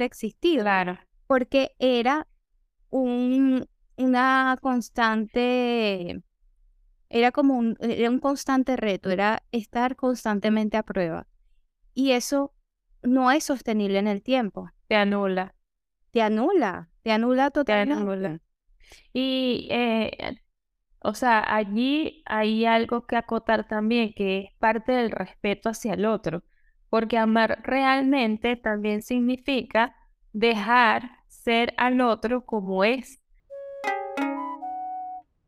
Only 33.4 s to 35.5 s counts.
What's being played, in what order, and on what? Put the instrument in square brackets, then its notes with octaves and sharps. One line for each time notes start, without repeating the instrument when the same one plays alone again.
[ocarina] C#5
[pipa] G4 G#4
C#4 D#4
[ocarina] B5
F#5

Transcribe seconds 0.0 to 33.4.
existido. Claro. Porque era un, una constante, era como un, era un constante reto, era estar constantemente a prueba. Y eso no es sostenible en el tiempo. Te anula. Te anula, te anula totalmente. Y, eh, o sea, allí hay algo que acotar también, que es parte del respeto hacia el otro, porque amar realmente también significa dejar ser al otro como es.